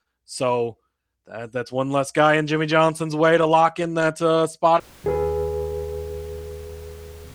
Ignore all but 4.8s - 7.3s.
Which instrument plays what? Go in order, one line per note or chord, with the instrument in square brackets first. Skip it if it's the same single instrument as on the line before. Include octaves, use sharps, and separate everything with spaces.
[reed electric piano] D#2 G#4 B4